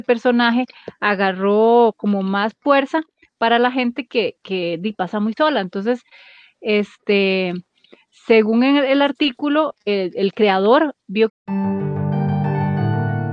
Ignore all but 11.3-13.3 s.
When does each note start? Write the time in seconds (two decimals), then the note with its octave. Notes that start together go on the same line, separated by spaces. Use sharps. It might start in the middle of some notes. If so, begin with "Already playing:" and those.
11.47 G3 A5
11.64 G2
11.80 D3
11.96 G2
12.12 A#3 G5
12.28 G2 G5
12.44 G2 A5
12.54 F#5
12.60 G2 G5
12.76 A2 F#5
12.93 A#3
13.09 A#3